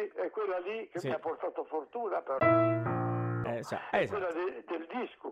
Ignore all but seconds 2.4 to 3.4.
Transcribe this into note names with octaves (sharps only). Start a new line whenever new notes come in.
A#2 E4 E5
A#1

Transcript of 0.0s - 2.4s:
è quella lì che Sì. mi ha portato fortuna però.